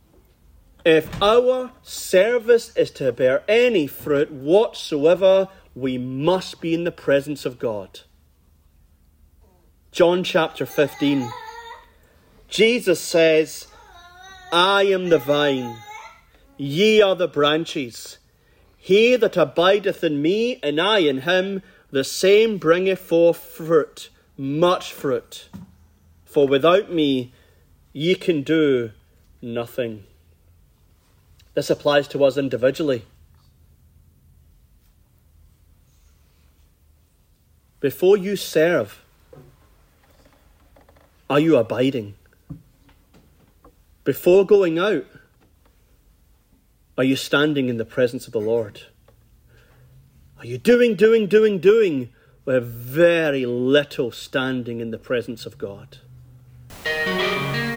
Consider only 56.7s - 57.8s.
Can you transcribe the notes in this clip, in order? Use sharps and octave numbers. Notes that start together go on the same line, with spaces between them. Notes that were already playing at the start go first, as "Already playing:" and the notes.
A#4 D#5
F#3 F#4
E4 G4 G#4 C5 D5 D#5
C#2 C#3
A#3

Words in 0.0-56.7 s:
If our service is to bear any fruit whatsoever, we must be in the presence of God. John chapter 15. Jesus says, I am the vine, ye are the branches. He that abideth in me, and I in him, the same bringeth forth fruit, much fruit. For without me, ye can do nothing. This applies to us individually. Before you serve, are you abiding? Before going out, are you standing in the presence of the Lord? Are you doing, doing, doing, doing with very little standing in the presence of God?